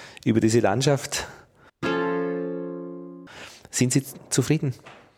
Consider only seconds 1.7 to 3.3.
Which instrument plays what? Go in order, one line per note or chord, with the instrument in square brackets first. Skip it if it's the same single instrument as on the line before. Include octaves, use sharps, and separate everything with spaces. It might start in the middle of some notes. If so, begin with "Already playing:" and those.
[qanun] F3 C#4 F4 A4